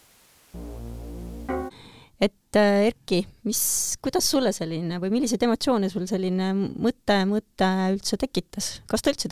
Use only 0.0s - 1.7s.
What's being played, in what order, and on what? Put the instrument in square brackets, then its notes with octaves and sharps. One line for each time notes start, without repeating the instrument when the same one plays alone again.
[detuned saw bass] A#1
[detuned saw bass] D2 [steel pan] C4 F#4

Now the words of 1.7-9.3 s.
et äh, Erki, mis, kuidas sulle selline või milliseid emotsioone sul selline mõte, mõte üldse tekitas, kas ta üldse